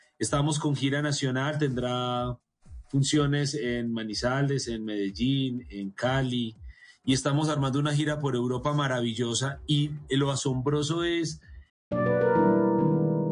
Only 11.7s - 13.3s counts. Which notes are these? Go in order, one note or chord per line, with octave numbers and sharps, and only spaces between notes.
B2 F#3 A#3 D4 D5
B4
A#4
E3 G3 B3 D4 E4
D#3 G#3 B3 D4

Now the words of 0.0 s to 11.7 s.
estamos con gira nacional, tendrá funciones en Manizales, en Medellín, en Cali, y estamos armando una gira por Europa maravillosa y lo asombroso es